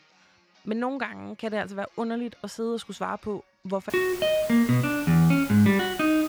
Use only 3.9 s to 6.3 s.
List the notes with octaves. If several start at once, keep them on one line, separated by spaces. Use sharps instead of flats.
F#4
D#5
A#3
B2
D4
E2
C#4
G#2
G3
F#4
D#4